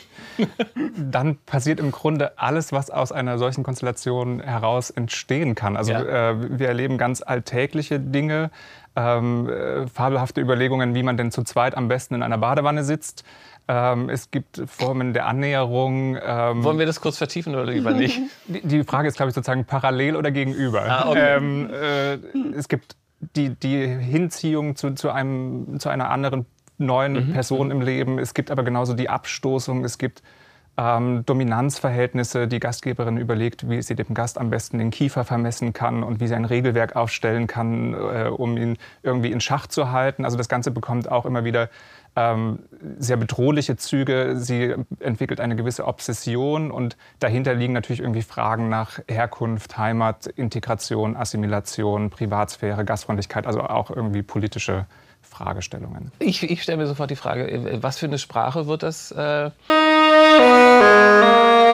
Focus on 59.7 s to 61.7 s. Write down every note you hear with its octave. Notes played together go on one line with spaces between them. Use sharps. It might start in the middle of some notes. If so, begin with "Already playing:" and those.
Already playing: D#4
B3
G#3
A#3